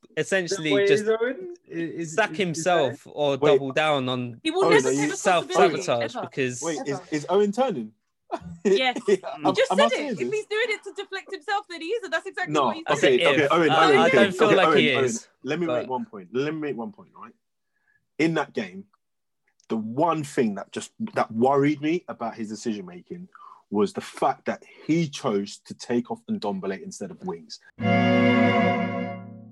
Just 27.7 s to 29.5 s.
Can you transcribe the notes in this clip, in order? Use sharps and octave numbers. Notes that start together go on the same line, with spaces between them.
A2 F#3 B3 B4 C#5 F5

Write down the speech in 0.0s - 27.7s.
essentially just is Owen- is- sack is- is himself or Wait. double down on He will never take self sabotage because Wait, is, is Owen turning? Yes. Am- He just said it. If he's doing it to deflect himself, then he is, and that's exactly No, what he's I doing. said okay, okay. Owen, Uh, Owen, I okay, don't feel okay, like Owen, he Owen, is, Let me but- make one point. Let me make one point, right? In that game, the one thing that just that worried me about his decision making was the fact that he chose to take off and Ndombele instead of Winks.